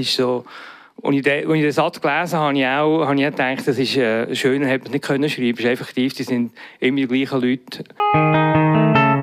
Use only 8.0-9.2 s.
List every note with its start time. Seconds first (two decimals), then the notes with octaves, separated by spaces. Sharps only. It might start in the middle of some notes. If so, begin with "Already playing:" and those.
Already playing: G#4
8.14 D#3
8.34 D#4
8.55 D#3
8.75 A3
8.95 C#3 A4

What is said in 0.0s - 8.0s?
ist so und ich, als ich den Satz gelesen habe, habe ich auch, habe ich auch gedacht, das ist äh, schöner, hätte man nicht können schreiben. Es ist effektiv, die sind immer die gleichen Leute.